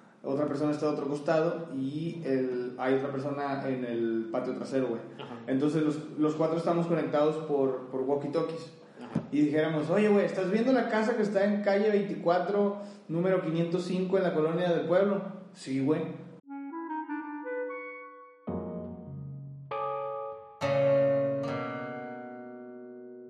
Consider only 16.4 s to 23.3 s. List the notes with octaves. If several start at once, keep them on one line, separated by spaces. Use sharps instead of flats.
C#4
E4
D#4
D4
D4
B4
C#6
F2 F#3 G#3 A#3 D#5
C#3
A4 C#5 G#5 D6 D#6
A#2 C#3 A3
B2 A#3